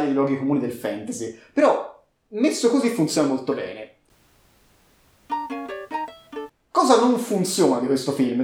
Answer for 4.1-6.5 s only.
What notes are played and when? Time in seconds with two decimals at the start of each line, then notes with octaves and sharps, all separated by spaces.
5.30 D4 A#5
5.50 C#4 A#4 F5 G#5
5.68 G4 C#5 D5
5.91 D#4 D#5 G#5 A#5
6.08 E5
6.32 D4 A4